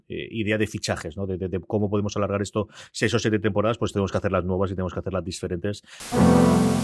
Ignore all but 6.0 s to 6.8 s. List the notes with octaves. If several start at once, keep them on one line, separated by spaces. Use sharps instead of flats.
F2 C3 G3 A3 B3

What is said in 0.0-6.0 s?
eh, idea de fichajes, ¿no? De, de, cómo podemos alargar esto seis o siete temporadas, pues tenemos que hacer las nuevas y tenemos que hacer las diferentes